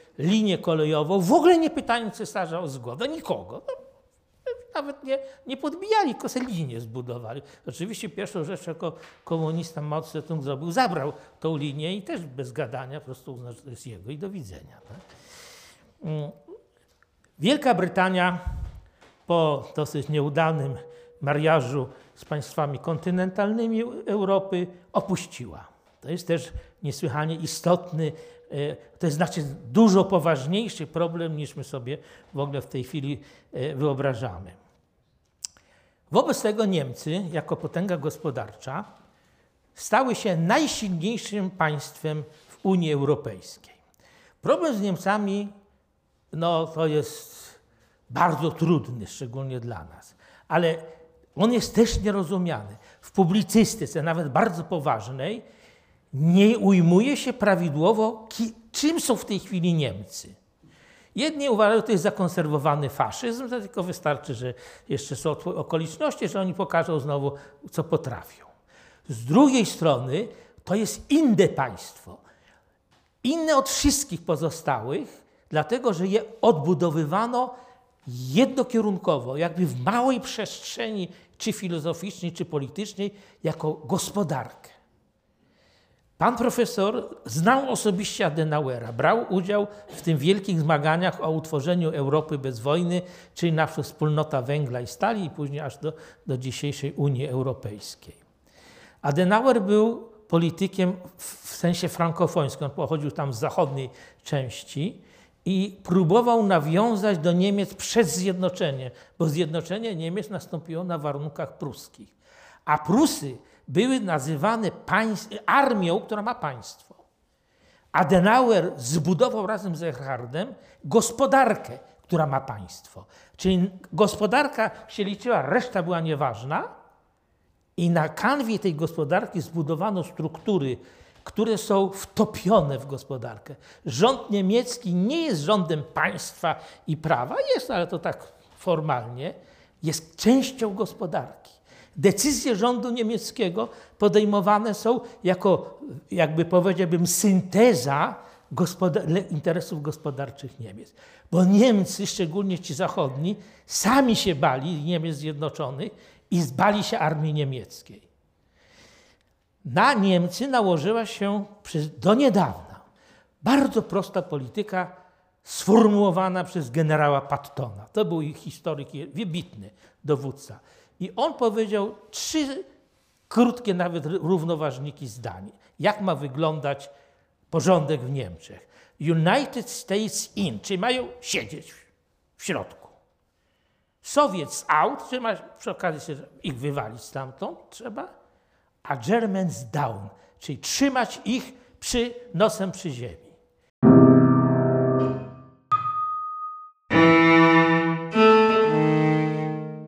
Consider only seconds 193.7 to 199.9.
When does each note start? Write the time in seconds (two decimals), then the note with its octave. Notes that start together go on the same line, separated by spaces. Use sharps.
193.83 E2 G#2 C3
195.72 D#6
196.91 E3
198.14 A3
198.65 D#3